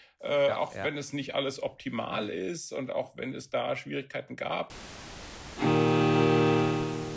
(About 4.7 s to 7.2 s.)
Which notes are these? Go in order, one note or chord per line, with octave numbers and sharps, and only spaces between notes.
A#2 D#3 G4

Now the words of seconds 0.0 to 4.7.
Äh, ja, auch ja. wenn es nicht alles optimal ist und auch wenn es da Schwierigkeiten gab.